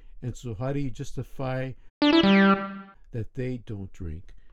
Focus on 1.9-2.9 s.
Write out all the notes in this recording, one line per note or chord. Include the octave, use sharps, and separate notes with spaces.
D4
E4
G3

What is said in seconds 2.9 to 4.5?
that they don't drink?